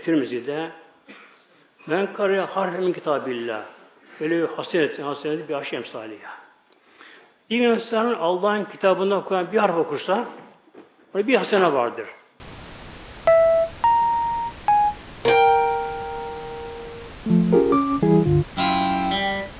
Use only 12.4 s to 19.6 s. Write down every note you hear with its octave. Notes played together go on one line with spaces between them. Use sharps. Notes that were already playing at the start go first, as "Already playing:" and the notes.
E5
A#5
G#5
A#4 G5
F3 A3
C#4 F4 G4 G#4 A#4
C#4 D6
E3 G3 E4 G#4
C#2 G2 D3 F4
F#2 E4 F4 G5
G3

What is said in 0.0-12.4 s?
Tirmizi'de men karıya harfemin kitabillah böyle bir hasenet, hasenet bir aşı emsali ya. Bir insanın Allah'ın kitabında okuyan bir harf okursa orada bir hasene vardır.